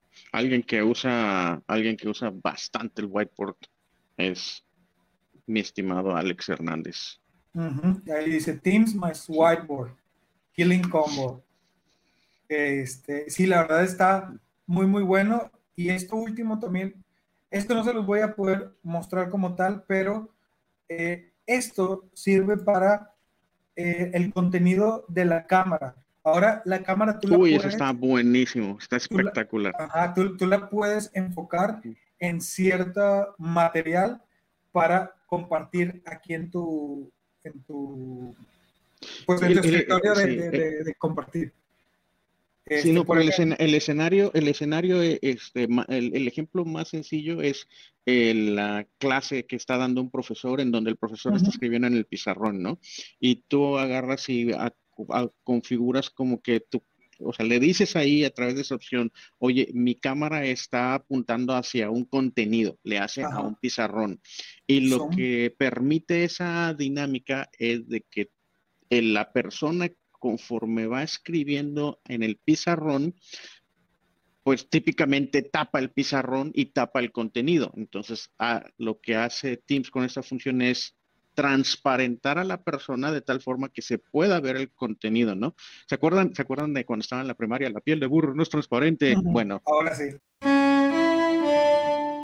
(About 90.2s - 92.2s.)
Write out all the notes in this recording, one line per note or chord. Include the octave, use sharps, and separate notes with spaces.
C#4
E4
D4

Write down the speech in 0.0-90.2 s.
Alguien que usa, alguien que usa bastante el whiteboard es mi estimado Alex Hernández. Ahí dice Teams más whiteboard, Killing Combo. Este, sí, la verdad está muy, muy bueno. Y esto último también, esto no se los voy a poder mostrar como tal, pero eh, esto sirve para eh, el contenido de la cámara. Ahora la cámara tú Uy, eso está buenísimo, está espectacular. Tú la, ajá, tú, la puedes enfocar en cierto material para compartir aquí en tu, en tu, pues en tu escritorio de, de, compartir. Este, no, por el, el, escenario, el escenario, eh, este, el, ejemplo más sencillo es eh, la clase que está dando un profesor en donde el profesor está escribiendo en el pizarrón, ¿no? Y tú agarras y configuras como que tú, o sea, le dices ahí a través de esa opción, oye, mi cámara está apuntando hacia un contenido, le hace a un pizarrón. Y lo que permite esa dinámica es de que la persona conforme va escribiendo en el pizarrón, pues típicamente tapa el pizarrón y tapa el contenido. Entonces, ah, lo que hace Teams con esta función es transparentar a la persona de tal forma que se pueda ver el contenido, ¿no? ¿Se acuerdan, ¿se acuerdan de cuando estaban en la primaria? La piel de burro no es transparente. Bueno, ahora sí.